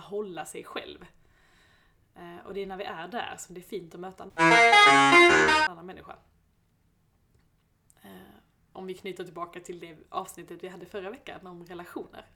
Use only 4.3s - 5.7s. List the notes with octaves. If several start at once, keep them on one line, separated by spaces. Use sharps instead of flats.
E3
A#3
G#4
C#3
F4
D#2
D#4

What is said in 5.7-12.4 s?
annan människa. Om vi knyter tillbaka till det avsnittet vi hade förra veckan om relationer.